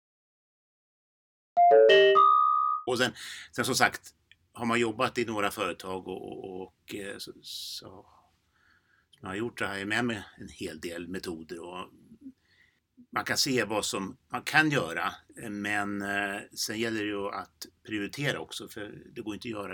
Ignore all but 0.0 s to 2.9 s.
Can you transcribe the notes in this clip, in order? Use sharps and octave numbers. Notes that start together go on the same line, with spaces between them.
F5
A4 C#5
G4 D#5 A#6 E7 F#7 G7
D6 D#6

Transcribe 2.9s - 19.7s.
Och sen, sen som sagt, har man jobbat i några företag och, och, och eh, så, så, jag har gjort så har jag med mig en hel del metoder och man kan se vad som man kan göra men eh, sen gäller det ju att prioritera också för det går inte att göra